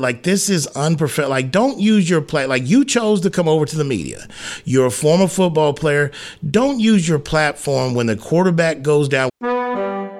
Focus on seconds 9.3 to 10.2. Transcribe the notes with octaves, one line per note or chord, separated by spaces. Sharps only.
B3
G3